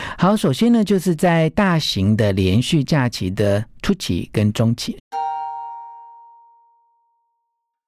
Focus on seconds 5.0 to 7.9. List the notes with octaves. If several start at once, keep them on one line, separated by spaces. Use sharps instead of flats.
A#4 G5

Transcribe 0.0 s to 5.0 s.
好，首先呢，就是在大型的连续假期的初期跟中期。